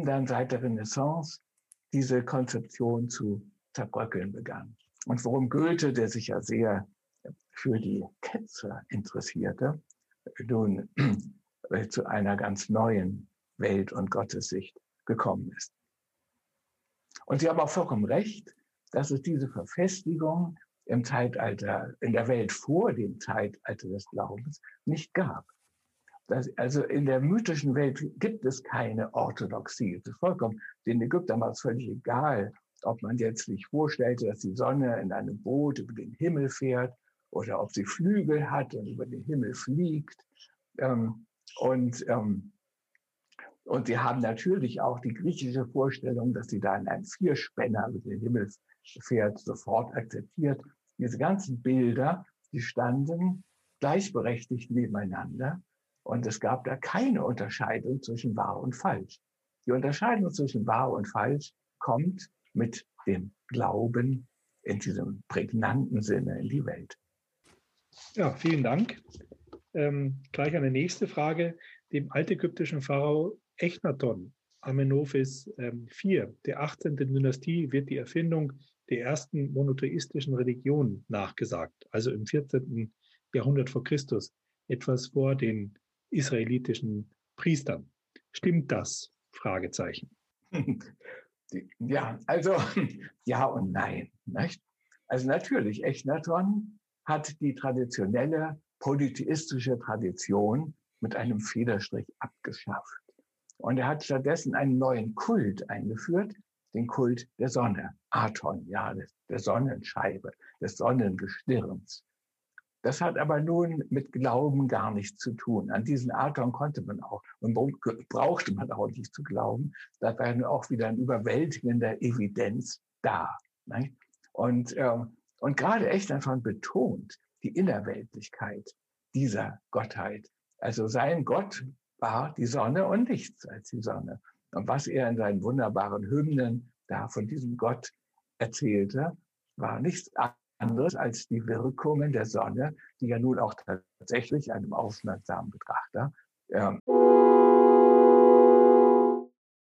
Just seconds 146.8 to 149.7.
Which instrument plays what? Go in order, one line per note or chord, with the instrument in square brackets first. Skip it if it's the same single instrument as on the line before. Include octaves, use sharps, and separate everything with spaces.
[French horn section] B3 F4 F#4 G#4 B4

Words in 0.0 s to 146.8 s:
dann seit der Renaissance diese Konzeption zu zerbröckeln begann. Und worum Goethe, der sich ja sehr für die Ketzer interessierte, nun zu einer ganz neuen Welt- und Gottessicht gekommen ist. Und Sie haben auch vollkommen recht, dass es diese Verfestigung im Zeitalter, in der Welt vor dem Zeitalter des Glaubens nicht gab. Das, also in der mythischen Welt gibt es keine Orthodoxie. Es ist vollkommen, den Ägyptern war es völlig egal, ob man jetzt sich vorstellte, dass die Sonne in einem Boot über den Himmel fährt oder ob sie Flügel hat und über den Himmel fliegt. Ähm, und, ähm, und sie haben natürlich auch die griechische Vorstellung, dass sie da in einem Vierspänner über den Himmel fährt, sofort akzeptiert. Diese ganzen Bilder, die standen gleichberechtigt nebeneinander und es gab da keine Unterscheidung zwischen wahr und falsch. Die Unterscheidung zwischen wahr und falsch kommt mit dem Glauben in diesem prägnanten Sinne in die Welt. Ja, vielen Dank. Ähm, gleich eine nächste Frage. Dem altägyptischen Pharao Echnaton, Amenophis ähm, IV, der 18. Dynastie, wird die Erfindung der ersten monotheistischen Religion nachgesagt, also im 14. Jahrhundert vor Christus, etwas vor den israelitischen Priestern. Stimmt das? Fragezeichen. Ja, also ja und nein. Nicht? Also natürlich, Echnaton hat die traditionelle polytheistische Tradition mit einem Federstrich abgeschafft. Und er hat stattdessen einen neuen Kult eingeführt, den Kult der Sonne, Aton, ja, der Sonnenscheibe, des Sonnengestirns. Das hat aber nun mit Glauben gar nichts zu tun. An diesen Aton konnte man auch und brauchte man auch nicht zu glauben. Da war nun auch wieder ein überwältigender Evidenz da. Nicht? Und, ähm, und gerade echt davon betont die Innerweltlichkeit dieser Gottheit. Also sein Gott war die Sonne und nichts als die Sonne. Und was er in seinen wunderbaren Hymnen da von diesem Gott erzählte, war nichts anderes als die Wirkungen der Sonne, die ja nun auch tatsächlich einem aufmerksamen Betrachter äh,